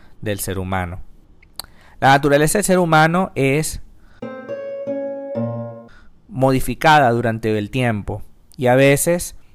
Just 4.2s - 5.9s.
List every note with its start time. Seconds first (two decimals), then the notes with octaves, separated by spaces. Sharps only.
4.22 C4
4.49 C#5
4.87 C#4
5.35 A#2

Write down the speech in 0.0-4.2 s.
del ser humano. La naturaleza del ser humano es